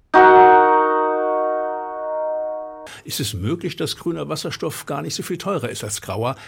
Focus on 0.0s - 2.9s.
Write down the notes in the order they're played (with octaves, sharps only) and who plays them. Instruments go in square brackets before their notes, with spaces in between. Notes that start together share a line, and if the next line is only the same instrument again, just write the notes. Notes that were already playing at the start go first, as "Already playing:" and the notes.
[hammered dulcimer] D#4 F#4 A#4 F#5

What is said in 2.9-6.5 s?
ist es möglich, dass grüner Wasserstoff gar nicht so viel teurer ist als grauer.